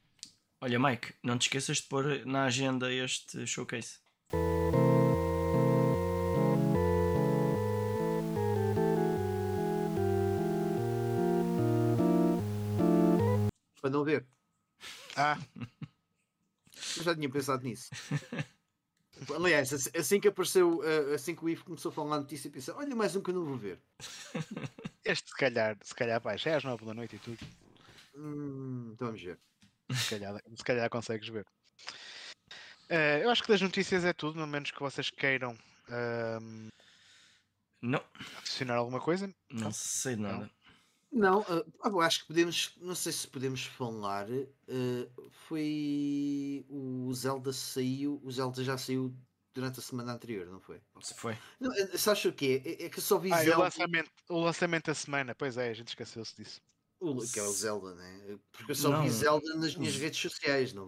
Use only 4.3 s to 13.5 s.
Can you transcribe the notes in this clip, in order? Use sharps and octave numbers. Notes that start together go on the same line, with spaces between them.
E2 A4 B4
C3 E3 A3 A#4 C5
E2
C3 E3 A3
F2
C#3 E3 G#3
F2 A4 B4
C#3 E3 G#3
G#2
E3 A3
G#2 G#4 A#4
G4 A4
E3 A3 G4 A4
F#4 G#4
G2
E3 G#3
G2 F4 G4
E3 G#3
A#2
F3 A#3
A#2 D#4 F4
F3 A#3 D4 E4
G#2
F3 A3 D4 E4
G#2 A#4
B4